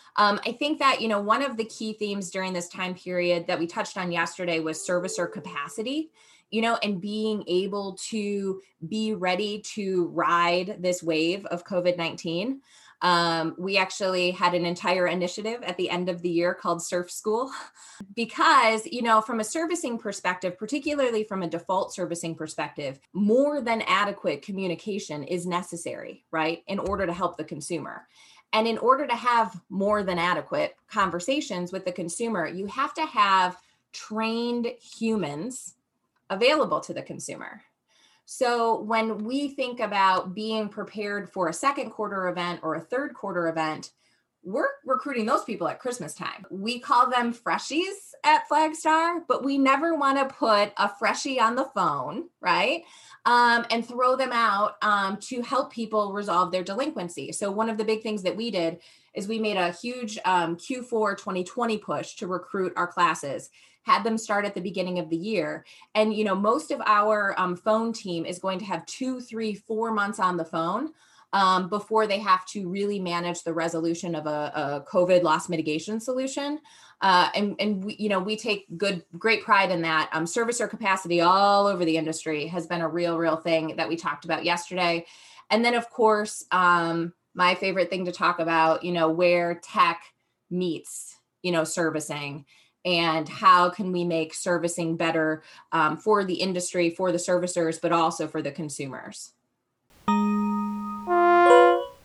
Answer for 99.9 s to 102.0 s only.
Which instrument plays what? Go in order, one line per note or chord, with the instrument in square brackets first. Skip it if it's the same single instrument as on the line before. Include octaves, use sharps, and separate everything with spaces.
[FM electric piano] G#3 A#5 D#6
[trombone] F4
[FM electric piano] B4 C#5